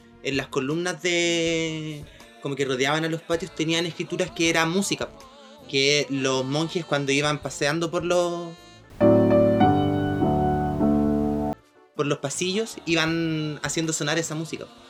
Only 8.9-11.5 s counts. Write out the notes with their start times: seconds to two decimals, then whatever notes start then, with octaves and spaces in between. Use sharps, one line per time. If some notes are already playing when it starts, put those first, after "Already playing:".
9.01 A2 F#3 C4 D5
9.30 D5
9.60 G2 D3 G3 F#5
10.20 D2 D3 F#3
10.80 D2 D3 A3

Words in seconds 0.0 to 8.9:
en las columnas de... Como que rodeaban a los patios, tenían escrituras que era música. Que los monjes cuando iban paseando por los,